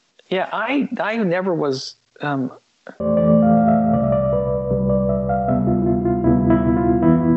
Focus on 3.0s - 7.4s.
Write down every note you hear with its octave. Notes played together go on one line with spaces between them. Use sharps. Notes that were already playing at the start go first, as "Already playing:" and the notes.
Already playing: F2 E3 A3 G4 C5 D5
F2 E3 A3 D5
F5
F5
E5
C2 C3 G3 D5
E5
D5
B4
C2 C3 G3 B4
D5
E5
F5
D2 C3 G3 B3 E5
F4
E4
F4
F4
D2 C3 G3 B3 E4
E4
F4
F2 E3 B3 E4